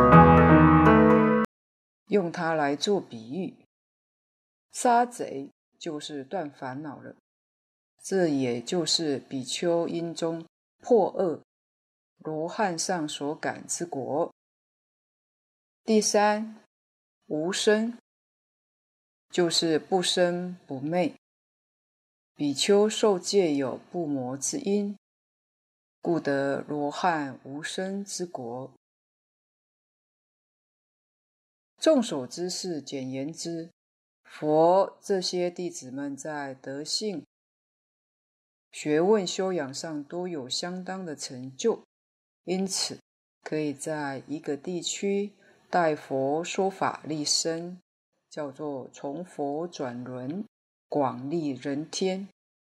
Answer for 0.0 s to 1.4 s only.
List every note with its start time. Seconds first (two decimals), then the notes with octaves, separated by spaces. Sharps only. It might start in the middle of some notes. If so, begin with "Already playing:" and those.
Already playing: C#2 B2 B4 C#5 D#5
0.12 E2 G#4
0.37 A4
0.49 D#3
0.86 A3 B4
1.10 B4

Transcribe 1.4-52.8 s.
用它来做比喻，杀贼就是断烦恼了，这也就是比丘因中破恶。罗汉上所感之果。第三，无生，就是不生不灭。比丘受戒有不魔之因，故得罗汉无生之果。众首之士，简言之，佛这些弟子们在德性、学问、修养上都有相当的成就。因此，可以在一个地区代佛说法立身，叫做从佛转轮，广利人天，